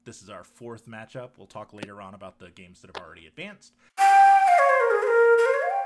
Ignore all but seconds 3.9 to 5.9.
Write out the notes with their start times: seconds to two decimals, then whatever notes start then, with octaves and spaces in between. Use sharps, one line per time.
3.99 G5
4.48 F5
4.58 C#5
4.69 C5
4.80 A#4
4.91 G#4
5.03 C5
5.07 A#4
5.38 A#4
5.46 C5
5.54 C#5
5.62 F5
5.70 G5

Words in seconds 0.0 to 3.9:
This is our fourth matchup. We'll talk later on about the games that have already advanced.